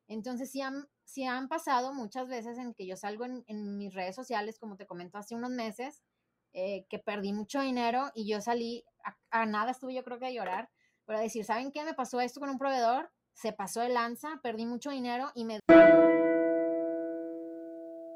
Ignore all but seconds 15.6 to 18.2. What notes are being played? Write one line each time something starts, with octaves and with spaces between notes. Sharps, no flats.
E4 B4